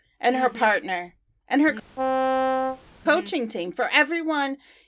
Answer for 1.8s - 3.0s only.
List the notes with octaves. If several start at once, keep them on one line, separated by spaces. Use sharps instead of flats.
C4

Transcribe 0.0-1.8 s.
and her mm-hmm. partner and her mm-hmm.